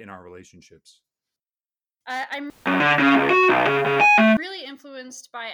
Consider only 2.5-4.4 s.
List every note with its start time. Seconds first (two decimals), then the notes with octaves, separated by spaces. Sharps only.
2.67 F#2
2.80 D3
2.99 C#3
3.14 C#2
3.30 F#4
3.49 B1
3.67 C#3
3.86 C#3
4.01 G#5
4.18 A3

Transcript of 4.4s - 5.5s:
really influenced by